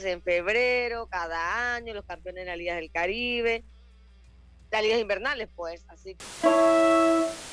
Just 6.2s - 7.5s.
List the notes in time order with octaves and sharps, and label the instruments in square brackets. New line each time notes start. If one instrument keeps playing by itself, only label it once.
[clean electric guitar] E4 C#5 [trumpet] E5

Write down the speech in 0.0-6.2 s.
en febrero, cada año, los campeones de la Liga del Caribe, las ligas invernales, pues. Así